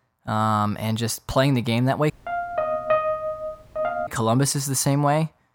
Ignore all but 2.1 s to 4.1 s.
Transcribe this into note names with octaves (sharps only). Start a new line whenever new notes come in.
F5
D#5
D#5
D#5
F5